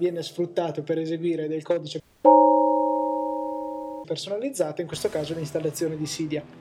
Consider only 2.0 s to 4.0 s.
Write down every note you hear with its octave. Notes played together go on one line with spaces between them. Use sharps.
D#4 C5 C#5 G#5 A#5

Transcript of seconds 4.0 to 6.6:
personalizzato, in questo caso l'installazione di Cydia.